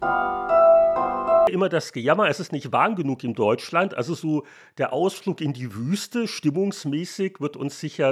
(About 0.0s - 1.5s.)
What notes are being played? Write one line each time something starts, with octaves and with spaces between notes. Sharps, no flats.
G3 B3 F4 F5
E5
G3 B3 F4 C5
E5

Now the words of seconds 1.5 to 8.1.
immer das Gejammer, es ist nicht warm genug in Deutschland. Also so der Ausflug in die Wüste, stimmungsmäßig, wird uns sicher